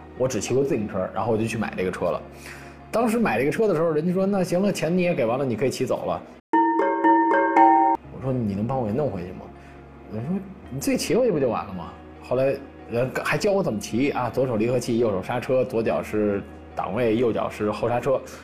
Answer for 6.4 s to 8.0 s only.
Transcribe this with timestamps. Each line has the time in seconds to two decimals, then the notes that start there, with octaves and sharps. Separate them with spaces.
6.53 E4
6.79 G4 C#5
7.04 E4
7.31 G4 C#5
7.56 E4 G5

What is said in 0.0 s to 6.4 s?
我只骑过自行车，然后我就去买这个车了。当时买这个车的时候，人家说那行了，钱你也给完了，你可以骑走了。